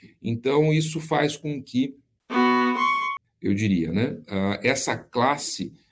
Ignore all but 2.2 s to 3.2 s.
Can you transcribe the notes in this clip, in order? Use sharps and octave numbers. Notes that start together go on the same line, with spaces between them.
B3 F#4
C6 C#6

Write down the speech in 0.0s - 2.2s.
Então, isso faz com que,